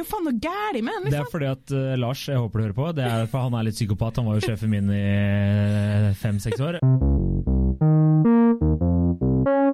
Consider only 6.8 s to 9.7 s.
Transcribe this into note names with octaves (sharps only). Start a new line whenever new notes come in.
C3
C#2
F#1
C2
D#3
A#3
D#2
F2
C2
C#4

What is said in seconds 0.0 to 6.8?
Det er jo faen noe galt med han, det er liksom. fordi at uh, Lars, jeg håper du hører på, det er for han er litt psykopat. Han var jo sjefen min i eh, fem-seks år.